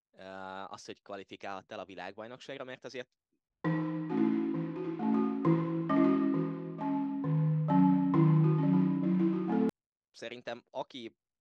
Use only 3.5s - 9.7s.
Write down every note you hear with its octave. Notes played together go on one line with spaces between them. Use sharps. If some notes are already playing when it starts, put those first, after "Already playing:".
E3 D#4
A3 C#4 F#4
E4
D#4
E4
E3 D#4
F#4
E4
A3 C#4
F#4
E3 E4
G#3 C#4
E4
F#4
E3 F#4
G#3 C#4
D#3
F#3 C#4
D#3 E4
F#4
F#3 C#4
D#4
F#3 E4
D#4
E4
F#4
A3 C4 A4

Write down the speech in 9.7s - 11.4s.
szerintem aki